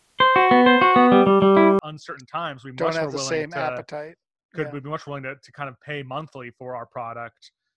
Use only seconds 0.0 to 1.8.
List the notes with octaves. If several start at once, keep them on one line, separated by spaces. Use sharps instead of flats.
C5
F#4
B3
C5
F#4
B3
G3
G3
G3
E4